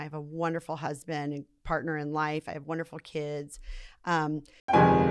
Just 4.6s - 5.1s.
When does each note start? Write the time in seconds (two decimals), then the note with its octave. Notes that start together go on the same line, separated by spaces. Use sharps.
4.68 G5
4.73 G1 F2 C3 D#3 G#3 G#5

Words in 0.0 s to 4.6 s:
I have a wonderful husband and partner in life. I have wonderful kids. Um,